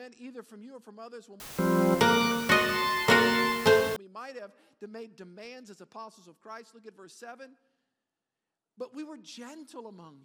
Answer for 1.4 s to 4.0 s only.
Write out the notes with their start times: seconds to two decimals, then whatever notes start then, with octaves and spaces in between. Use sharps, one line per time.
1.59 F3 G3 C4
2.01 A#3 D6 F#6
2.49 F#4 D#5 A5 C6
3.08 A#3 F#4 A#4
3.66 A3 C5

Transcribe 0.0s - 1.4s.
men, either from you or from others, when